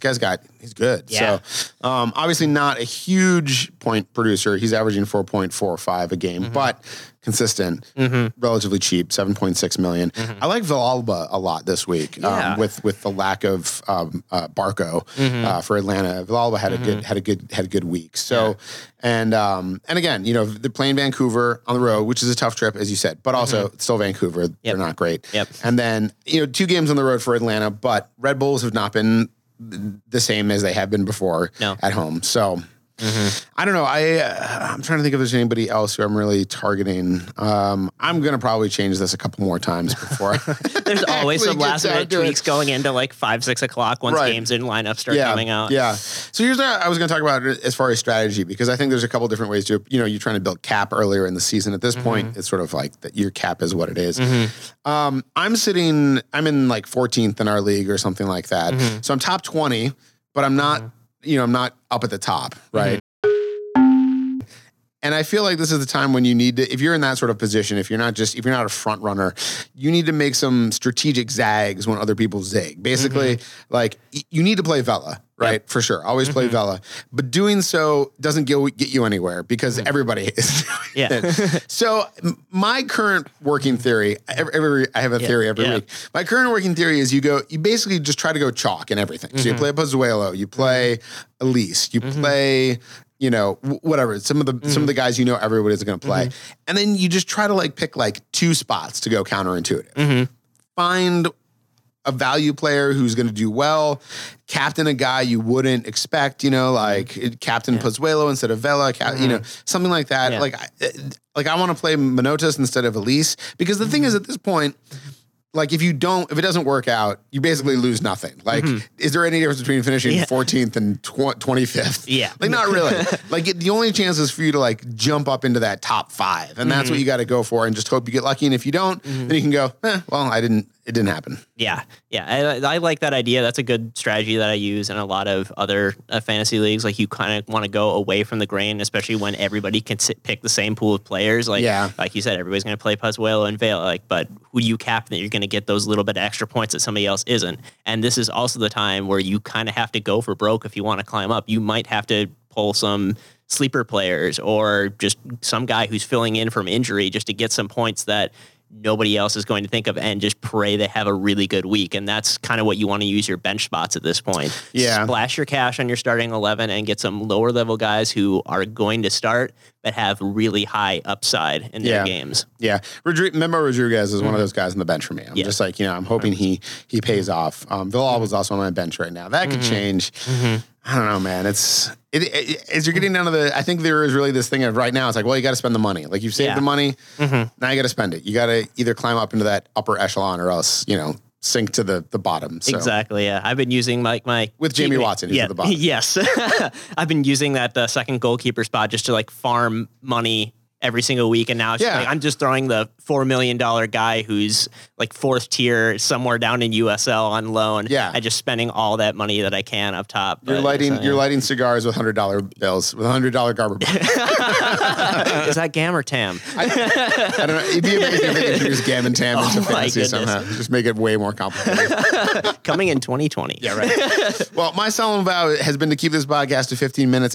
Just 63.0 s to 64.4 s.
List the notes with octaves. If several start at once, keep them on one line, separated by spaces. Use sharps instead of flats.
G#4
C4